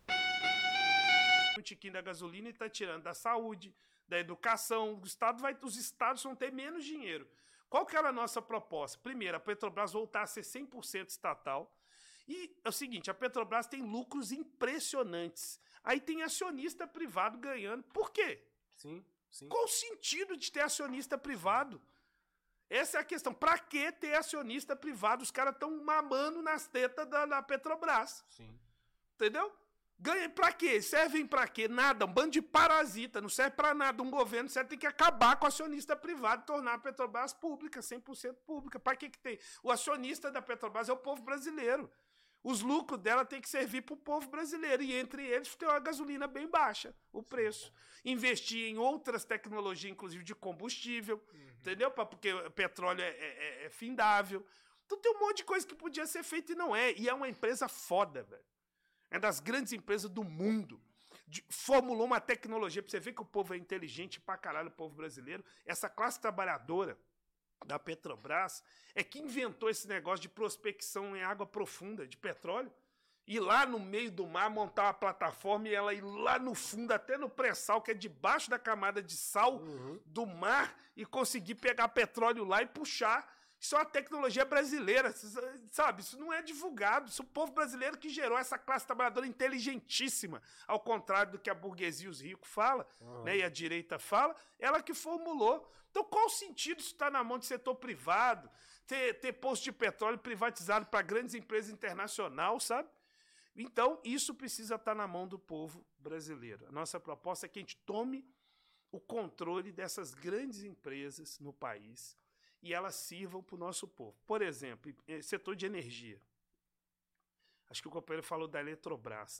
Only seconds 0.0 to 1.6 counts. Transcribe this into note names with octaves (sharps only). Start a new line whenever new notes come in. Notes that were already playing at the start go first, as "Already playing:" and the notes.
F#5
F#5
G5
F#5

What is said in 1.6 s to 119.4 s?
um tiquinho da gasolina e está tirando da saúde, da educação. O Estado vai, os estados vão ter menos dinheiro. Qual que era a nossa proposta? Primeiro, a Petrobras voltar a ser 100% estatal. E é o seguinte, a Petrobras tem lucros impressionantes. Aí tem acionista privado ganhando. Por quê? Sim, sim. Qual o sentido de ter acionista privado? Essa é a questão. Pra que ter acionista privado? Os caras estão mamando nas tetas da, da Petrobras. Sim. Entendeu? Ganha pra quê? Servem pra quê? Nada. Um bando de parasita. Não serve pra nada. Um governo certo tem que acabar com o acionista privado e tornar a Petrobras pública, 100% pública. Pra que que tem? O acionista da Petrobras é o povo brasileiro. Os lucros dela tem que servir pro povo brasileiro. E entre eles tem uma gasolina bem baixa, o preço. Investir em outras tecnologias, inclusive de combustível. Entendeu? Pra- Porque o petróleo é, é- é findável. Então tem um monte de coisa que podia ser feita e não é. E é uma empresa foda, velho. É das grandes empresas do mundo. De- formulou uma tecnologia pra você ver que o povo é inteligente pra caralho, o povo brasileiro. Essa classe trabalhadora da Petrobras é que inventou esse negócio de prospecção em água profunda de petróleo. Ir lá no meio do mar, montar uma plataforma e ela ir lá no fundo, até no pré-sal, que é debaixo da camada de sal do mar, e conseguir pegar petróleo lá e puxar. Isso é uma tecnologia brasileira, sabe? Isso não é divulgado. Isso é o povo brasileiro que gerou essa classe trabalhadora inteligentíssima, ao contrário do que a burguesia e os ricos falam, né, e a direita fala, ela que formulou. Então, qual o sentido isso estar na mão de setor privado, ter, ter posto de petróleo privatizado para grandes empresas internacionais, sabe? Então, isso precisa estar na mão do povo brasileiro. A nossa proposta é que a gente tome o controle dessas grandes empresas no país e elas sirvam para o nosso povo. Por exemplo, setor de energia. Acho que o companheiro falou da Eletrobras,